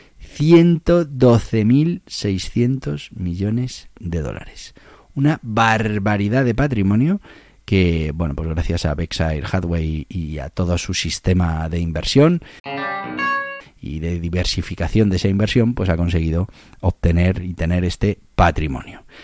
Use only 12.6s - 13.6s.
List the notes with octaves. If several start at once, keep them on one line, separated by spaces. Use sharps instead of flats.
C#3
G3
B1
C#5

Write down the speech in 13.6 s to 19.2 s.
y de diversificación de esa inversión, pues ha conseguido obtener y tener este patrimonio.